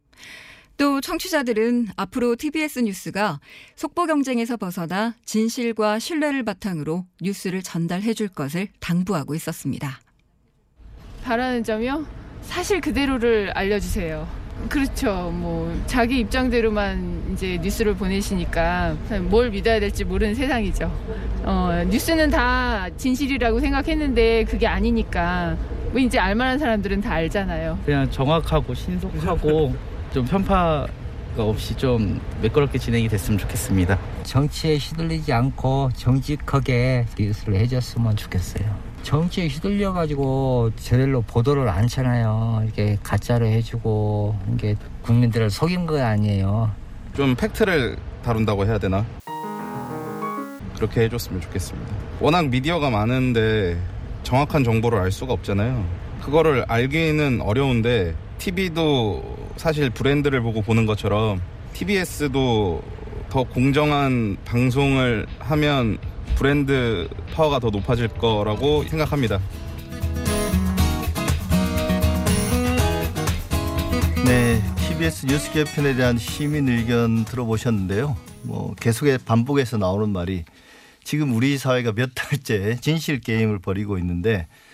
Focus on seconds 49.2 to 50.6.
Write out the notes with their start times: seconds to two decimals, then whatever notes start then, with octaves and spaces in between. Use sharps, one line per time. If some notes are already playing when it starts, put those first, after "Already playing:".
49.27 D#3 A#5
49.43 G#3
49.59 E2
49.74 E1
49.90 D#3
50.06 G#3
50.22 G#3 C#6
50.37 C#4